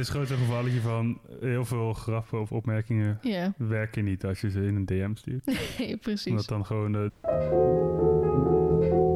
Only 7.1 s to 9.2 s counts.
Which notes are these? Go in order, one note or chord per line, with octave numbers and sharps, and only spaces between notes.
E5
D#2 C5 D#5
C5
F#4 A4
C#3 E3
G#4
D#2 F#4 A4
G#4
C#3 E3
F#4 A4
E1 A4
C5
F#4 A4